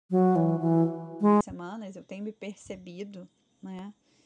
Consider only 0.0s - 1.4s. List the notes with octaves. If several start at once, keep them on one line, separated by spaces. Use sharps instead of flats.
F#3
E3
E3
G#3